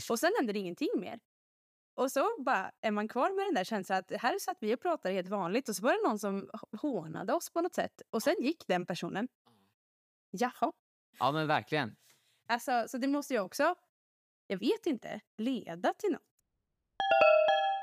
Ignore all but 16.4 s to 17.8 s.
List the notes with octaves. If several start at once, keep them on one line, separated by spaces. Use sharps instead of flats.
G5
E5
D#5
G5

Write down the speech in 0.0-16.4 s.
Och sen händer det ingenting mer. Och så bara är man kvar med den där känslan att här satt vi och pratade helt vanligt och så var det någon som hånade oss på något sätt och sen gick den personen. Jaha. Ja, men verkligen. Alltså, så det måste ju också, jag vet inte, leda till något.